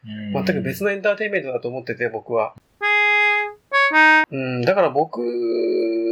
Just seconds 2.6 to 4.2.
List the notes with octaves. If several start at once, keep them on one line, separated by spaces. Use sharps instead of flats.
G#4
C#5
D#4